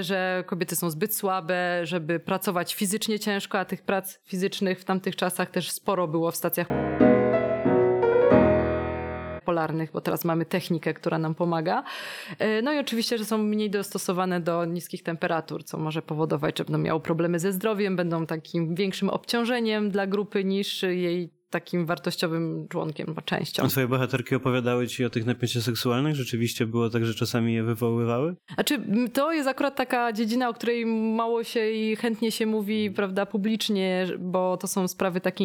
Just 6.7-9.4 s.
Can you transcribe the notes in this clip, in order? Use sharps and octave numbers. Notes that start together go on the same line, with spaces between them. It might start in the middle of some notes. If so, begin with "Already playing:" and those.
Already playing: D#2 C#3 G#3 B3
B2 G#3 B3
E5
B2 F#3 B3
A#4
B4
C#5
E2 B2 G#3 D#5